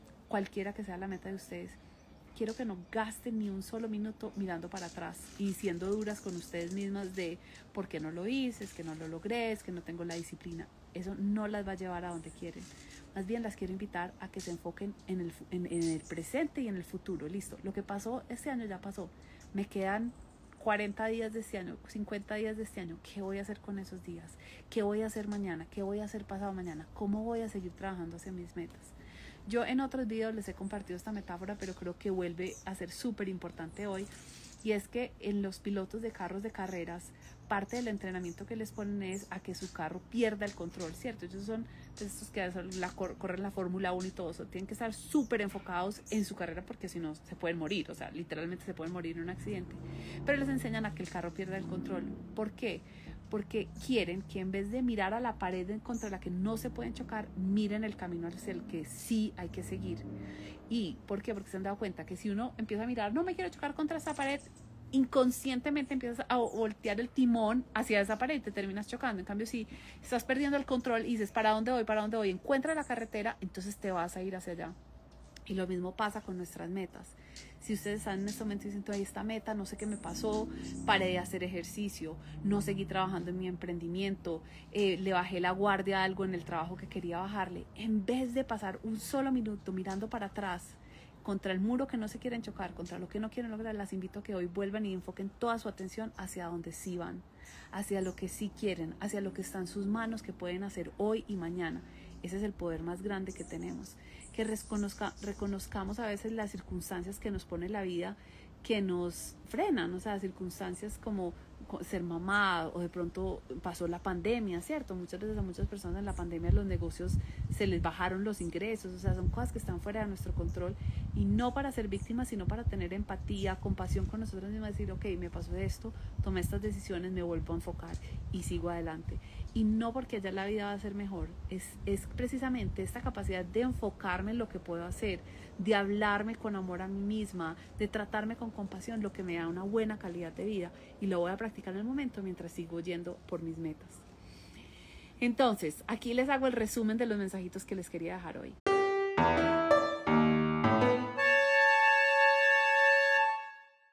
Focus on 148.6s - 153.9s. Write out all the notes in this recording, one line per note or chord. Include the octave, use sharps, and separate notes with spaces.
G4
E2
E4
D5
D#2
A2
B3
C#5 A5